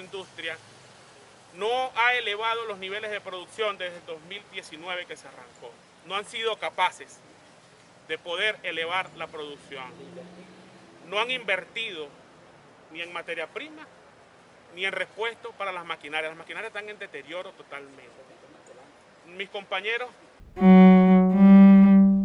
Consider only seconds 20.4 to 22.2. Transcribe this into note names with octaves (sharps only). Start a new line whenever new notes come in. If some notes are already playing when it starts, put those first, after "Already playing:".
F#3
G3